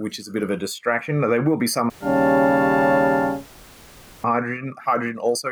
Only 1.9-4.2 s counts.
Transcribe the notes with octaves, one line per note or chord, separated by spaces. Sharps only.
D#2 C#3 G3 C#4 F5 A5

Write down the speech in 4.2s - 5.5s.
hydrogen. Hydrogen also